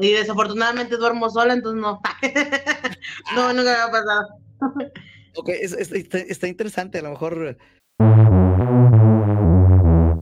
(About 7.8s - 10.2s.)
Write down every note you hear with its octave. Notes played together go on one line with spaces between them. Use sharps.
A2
F#2
B2
A2
G#2
E2
F#2
E2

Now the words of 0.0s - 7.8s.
Y desafortunadamente duermo sola, entonces no. no, nunca me ha pasado. ok, está, interesante, a lo mejor